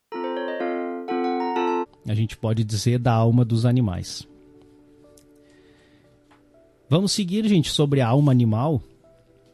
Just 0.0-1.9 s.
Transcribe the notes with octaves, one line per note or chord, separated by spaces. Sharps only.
C4 F4 A4 A#5
C5
C#5
D#5
C4 F4 A4 F5
C4 F4 A4 F#5
F#5
A#5
C4 F4 A4 A5
A5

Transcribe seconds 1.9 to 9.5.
a gente pode dizer, da alma dos animais. Vamos seguir, gente, sobre a alma animal.